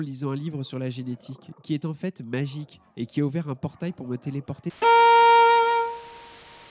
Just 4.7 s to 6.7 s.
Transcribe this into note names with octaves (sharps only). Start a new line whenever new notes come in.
A#4